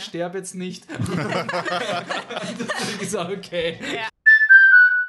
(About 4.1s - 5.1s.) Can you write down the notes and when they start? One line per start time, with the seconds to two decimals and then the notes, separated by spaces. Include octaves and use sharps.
4.26 A6
4.49 G6
4.72 F#6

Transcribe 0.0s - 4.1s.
ich sterbe jetzt nicht. das ist okay, ja.